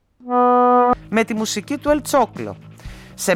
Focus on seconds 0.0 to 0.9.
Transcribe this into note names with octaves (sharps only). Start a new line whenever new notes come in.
B3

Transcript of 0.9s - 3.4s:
με τη μουσική του Ελτσόκλο. Σε